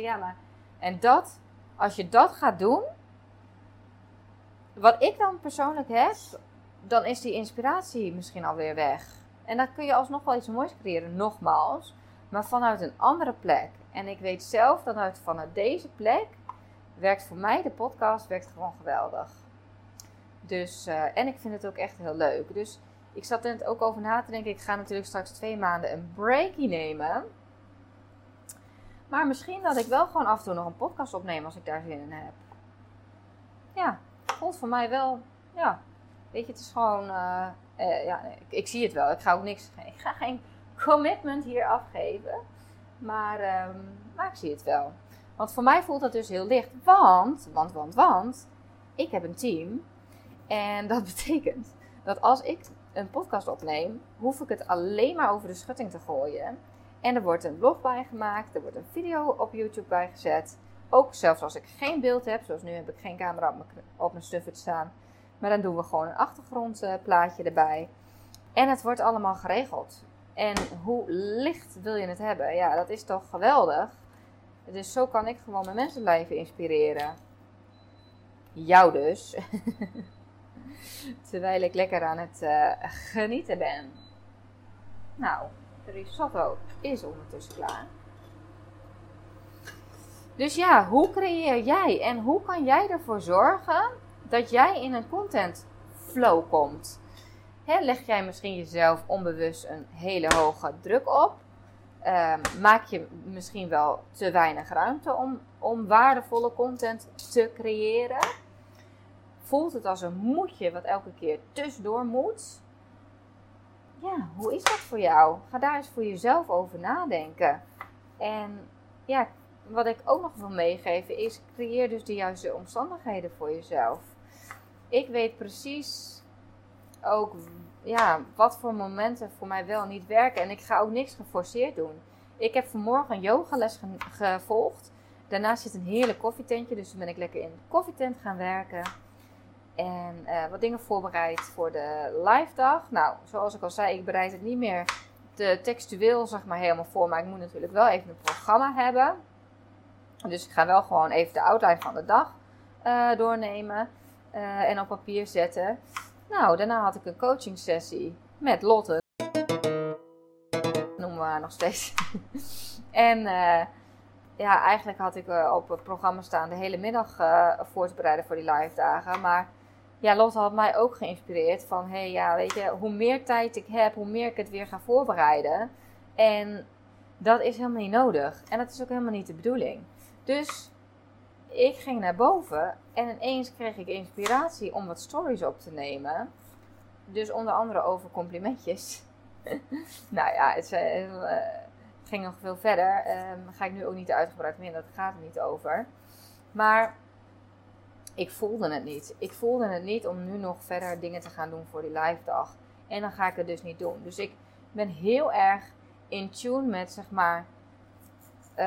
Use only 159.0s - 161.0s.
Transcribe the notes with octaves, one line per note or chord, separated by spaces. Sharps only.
E4
D#4
E3
D#3
E3
E3
D#3